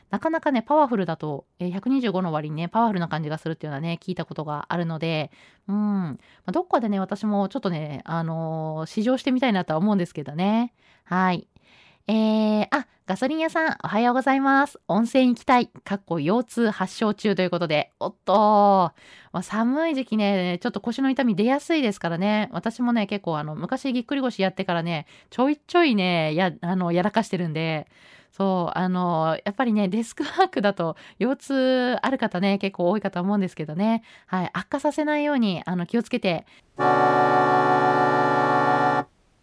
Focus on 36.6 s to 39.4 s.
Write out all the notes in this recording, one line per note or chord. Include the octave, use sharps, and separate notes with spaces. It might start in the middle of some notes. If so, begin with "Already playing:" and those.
B2 D3 C#4 F#4 D5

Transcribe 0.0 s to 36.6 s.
なかなかね、パワフルだと、え125の割にね、パワフルな感じがするっていうのはね、聞いたことがあるので、うん。まあ、どっかでね、私もちょっとね、あのー、試乗してみたいなとは思うんですけどね。はい。えー、あ、ガソリン屋さん、おはようございます。温泉行きたい。かっこ腰痛発症中ということで。おっとまあ、寒い時期ね、ちょっと腰の痛み出やすいですからね。私もね、結構あの、昔ぎっくり腰やってからね、ちょいちょいね、や、あの、やらかしてるんで、そう、あの、やっぱりね、デスクワークだと腰痛ある方ね、結構多いかと思うんですけどね。はい、悪化させないように、あの、気をつけて、